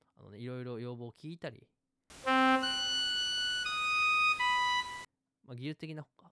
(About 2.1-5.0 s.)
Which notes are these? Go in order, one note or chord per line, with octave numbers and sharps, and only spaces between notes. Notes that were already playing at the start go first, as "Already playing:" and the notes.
C4
F#6
D#6
B5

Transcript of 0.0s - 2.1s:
あの、ね、いろいろ要望を聞いたり、